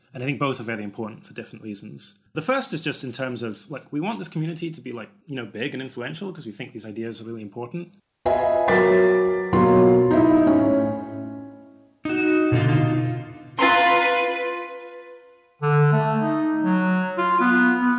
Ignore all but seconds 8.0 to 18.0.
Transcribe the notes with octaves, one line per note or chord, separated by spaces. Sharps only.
F4 B4 D#5 E5 G#5
F#3 A#4 D6 A6 B6
B2 F#3 A#3 F4 C6
D#4 E4
A2 C#4
D#4 F#4
B2 D3 A3 D#4 F4
F4 B4 A#5 C6
D3
A3
D#4
F#3
F4
B3
B3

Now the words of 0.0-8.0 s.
And I think both are very important for different reasons. The first is just in terms of like we want this community to be like you know big and influential because we think these ideas are really important.